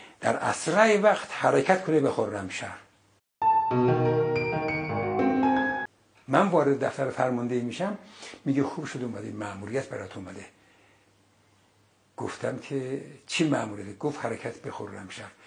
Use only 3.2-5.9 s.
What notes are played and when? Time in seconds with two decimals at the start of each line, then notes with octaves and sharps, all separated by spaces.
3.42 A5
3.71 B2
3.88 D#3
4.05 A#4
4.36 D7
4.52 D#3
4.68 C#7
4.89 G#1
5.03 F#4
5.19 C4
5.43 G#5
5.57 G#6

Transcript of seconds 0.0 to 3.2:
در اسرع وقت حرکت کنه به خرمشهر